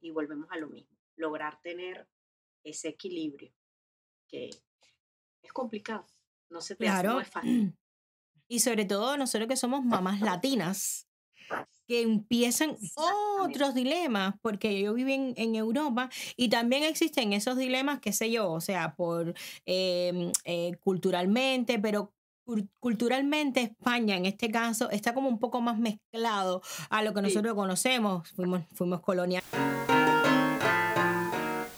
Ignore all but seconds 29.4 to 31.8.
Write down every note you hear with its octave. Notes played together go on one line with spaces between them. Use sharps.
C#3 F#3 A#3
D#3 A3 C4 A#4
A#4
D#3 A3 C4 C#5
A2 F3 A3
A2 F3
D#3 F#3 A#3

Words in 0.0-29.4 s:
y volvemos a lo mismo, lograr tener ese equilibrio que es complicado. No se te claro. fácil. Y sobre todo nosotros que somos mamás latinas, que empiezan otros dilemas, porque yo vivo en, Europa y también existen esos dilemas, qué sé yo, o sea, por em, eh, culturalmente, pero culturalmente España en este caso está como un poco más mezclado a lo que nosotros conocemos, fuimos, fuimos colonia